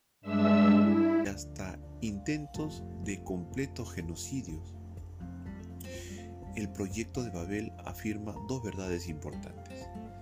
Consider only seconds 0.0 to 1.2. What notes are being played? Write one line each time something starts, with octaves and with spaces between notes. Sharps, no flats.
G2 G#3 D4 E5 E6
E4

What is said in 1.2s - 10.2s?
hasta intentos de completos genocidios. El proyecto de Babel afirma dos verdades importantes.